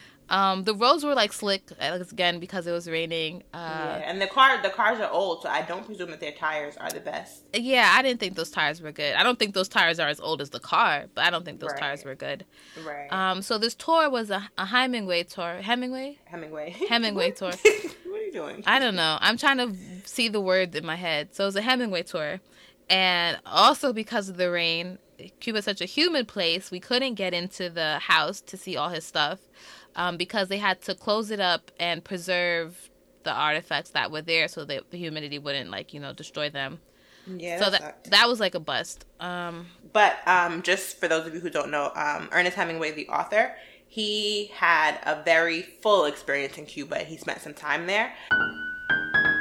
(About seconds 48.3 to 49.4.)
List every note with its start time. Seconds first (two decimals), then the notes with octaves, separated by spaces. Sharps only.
48.31 F#6
48.40 F6
48.90 G6
49.14 G#6
49.25 G#6